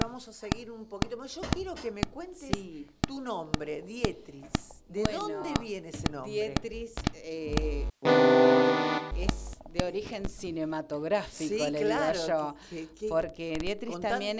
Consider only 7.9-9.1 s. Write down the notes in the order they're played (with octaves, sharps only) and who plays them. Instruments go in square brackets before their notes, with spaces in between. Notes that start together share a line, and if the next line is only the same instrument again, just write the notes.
[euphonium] C3 [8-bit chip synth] D#3 B3 D4 [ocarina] B4